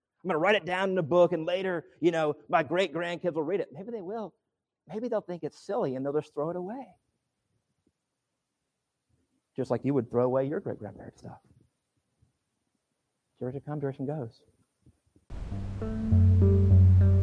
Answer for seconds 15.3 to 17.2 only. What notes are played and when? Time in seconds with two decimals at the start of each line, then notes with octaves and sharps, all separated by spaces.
15.52 G2
15.82 A3
16.12 F#2
16.42 G3
16.71 F#2
17.01 G3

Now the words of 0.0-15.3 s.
I'm going to write it down in a book, and later, you know, my great grandkids will read it. Maybe they will. Maybe they'll think it's silly and they'll just throw it away. Just like you would throw away your great grandparents' stuff. Generation comes, generation goes.